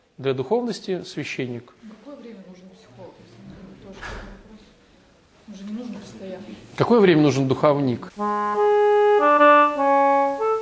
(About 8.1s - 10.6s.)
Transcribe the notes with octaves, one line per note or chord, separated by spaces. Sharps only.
G#3
G#4
D4
D4
C#4
A4